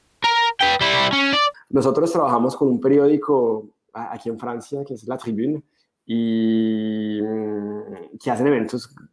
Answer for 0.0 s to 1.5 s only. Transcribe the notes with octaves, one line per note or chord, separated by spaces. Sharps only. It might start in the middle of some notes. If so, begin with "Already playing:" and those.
A#4
B4 G5
G3 E4
C#4
D5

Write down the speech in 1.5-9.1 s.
Nosotros trabajamos con un periódico aquí en Francia, que es La Tribune, y mm, que hacen eventos